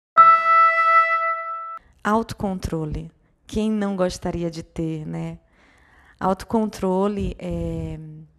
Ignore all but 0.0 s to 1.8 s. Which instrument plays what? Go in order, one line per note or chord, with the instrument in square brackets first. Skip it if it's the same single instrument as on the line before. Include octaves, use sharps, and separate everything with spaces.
[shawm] E5 [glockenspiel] E6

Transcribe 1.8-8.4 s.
autocontrole. Quem não gostaria de ter, né? Autocontrole é,